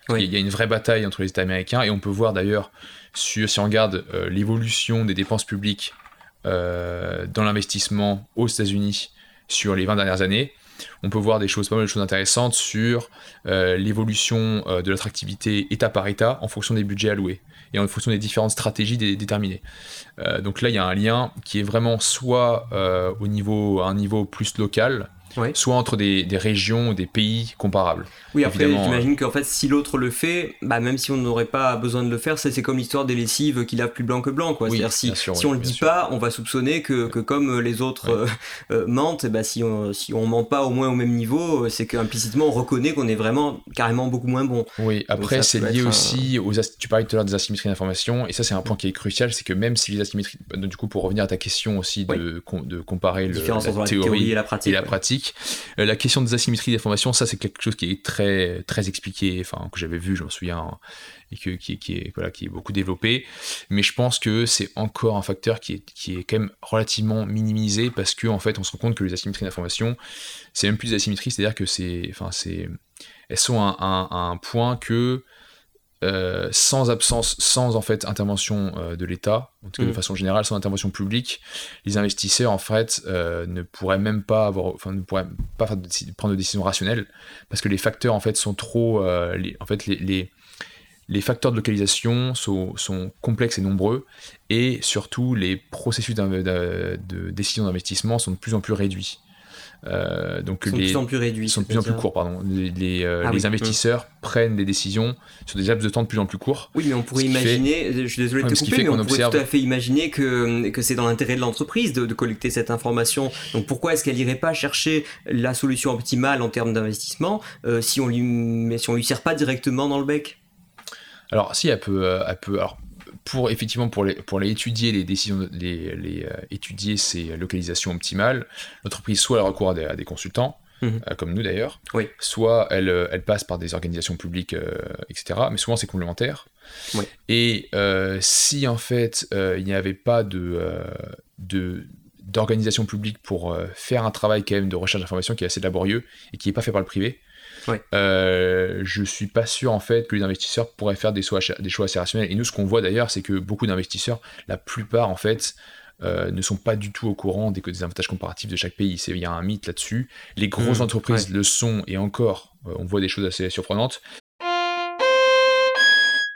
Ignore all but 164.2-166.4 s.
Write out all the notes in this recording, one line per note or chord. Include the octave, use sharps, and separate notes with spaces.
F4
C5
G#6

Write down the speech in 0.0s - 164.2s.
Il y a une vraie bataille entre les États américains et on peut voir d'ailleurs, si on regarde euh, l'évolution des dépenses publiques euh, dans l'investissement aux États-Unis sur les 20 dernières années, on peut voir des choses, pas mal de choses intéressantes sur euh, l'évolution euh, de l'attractivité État par État en fonction des budgets alloués et en fonction des différentes stratégies déterminées. Euh, donc là, il y a un lien qui est vraiment soit au niveau, à un niveau plus local, soit entre des, régions ou des pays comparables. Oui, après, j'imagine euh, qu'en fait, si l'autre le fait, bah, même si on n'aurait pas besoin de le faire, c'est comme l'histoire des lessives qui lavent plus blanc que blanc. Quoi. C'est-à-dire, si, si on le dit pas, on va soupçonner que, que comme les autres euh, euh, mentent, bah, si, on, si on ment pas au moins au même niveau, c'est qu'implicitement, on reconnaît qu'on est vraiment carrément beaucoup moins bon. Oui, après, c'est lié aussi aux. Tu parlais tout à l'heure des asymétries d'information, et ça, c'est un point qui est crucial, c'est que même si les asymétries. Du coup, pour revenir à ta question aussi de, de comparer le, la, théorie, et la pratique. Et la pratique euh, la question des asymétries d'information, ça c'est quelque chose qui est très très expliqué, enfin que j'avais vu, je me souviens, et que, qui, est voilà, qui est beaucoup développé. Mais je pense que c'est encore un facteur qui est qui est quand même relativement minimisé parce que en fait on se rend compte que les asymétries d'information, c'est même plus des asymétries, c'est-à-dire que c'est, enfin c'est, elles sont un point que euh, sans absence, sans en fait intervention euh, de l'État, en tout cas de mm. façon générale, sans intervention publique, les investisseurs en fait euh, ne pourraient même pas avoir, enfin ne pourraient pas prendre de décisions rationnelles parce que les facteurs en fait sont trop, les, en fait les, les, facteurs de localisation sont, sont, complexes et nombreux et surtout les processus de décision d'investissement sont de plus en plus réduits. Euh, donc sont les, de plus en plus réduits. sont de plus en plus courts, pardon. Les, euh, ah investisseurs prennent des décisions sur des laps de temps de plus en plus courts. Oui, mais on pourrait imaginer, je suis désolé de te couper, mais on, pourrait tout à fait imaginer que, que c'est dans l'intérêt de l'entreprise de, de, collecter cette information. Donc pourquoi est-ce qu'elle irait pas chercher la solution optimale en termes d'investissement euh, si on lui si on lui sert pas directement dans le bec? Alors si elle peut, elle peut alors pour effectivement pour les, pour les étudier les décisions les, les euh, étudier ces localisations optimales l'entreprise soit elle recourt à des, consultants mhm. euh, comme nous d'ailleurs oui. soit elle, euh, elle passe par des organisations publiques etc mais souvent c'est complémentaire oui. et si en fait il n'y avait pas de, de d'organisation publique pour faire un travail quand même de recherche d'information qui est assez laborieux et qui n'est pas fait par le privé Ouais. Euh, je suis pas sûr en fait que les investisseurs pourraient faire des choix, des choix assez rationnels. Et nous, ce qu'on voit d'ailleurs, c'est que beaucoup d'investisseurs, la plupart en fait, euh, ne sont pas du tout au courant des, des avantages comparatifs de chaque pays. Il y a un mythe là-dessus. Les grosses mmh, entreprises le sont et encore on voit des choses assez surprenantes,